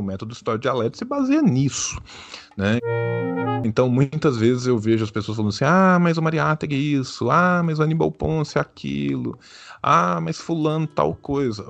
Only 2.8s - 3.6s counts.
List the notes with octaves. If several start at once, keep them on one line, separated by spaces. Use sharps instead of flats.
A#2 A#4
F3
C4
A#2 A#4
G#4